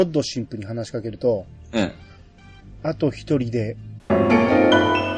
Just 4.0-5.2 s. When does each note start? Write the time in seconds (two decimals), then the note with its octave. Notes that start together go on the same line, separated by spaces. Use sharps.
4.10 F2 G#2 F#3 C#5 E5
4.29 B1 A#3 A4 C#5 C#7 D7
4.48 C4 C#4 D#4 F4 A4
4.72 D#1 E5 B5 F#6 G7
4.95 E7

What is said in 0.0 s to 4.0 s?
オッド神父に話しかけると、ええ。あと一人で